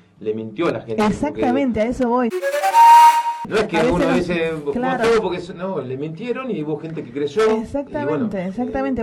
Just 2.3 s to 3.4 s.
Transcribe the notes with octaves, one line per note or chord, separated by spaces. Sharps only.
F#4
C#5
D5
G5
A#5